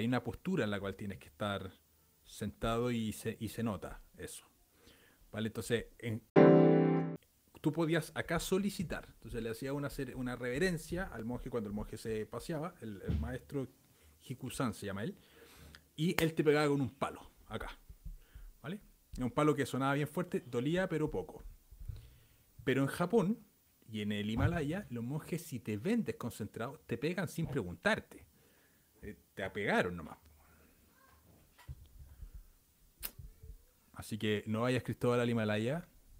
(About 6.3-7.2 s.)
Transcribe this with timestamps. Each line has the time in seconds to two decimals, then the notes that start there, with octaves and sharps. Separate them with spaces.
6.36 D3 E3 G3 A3 C4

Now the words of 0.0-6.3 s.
Hay una postura en la cual tienes que estar sentado y se, y se nota eso. ¿Vale? Entonces,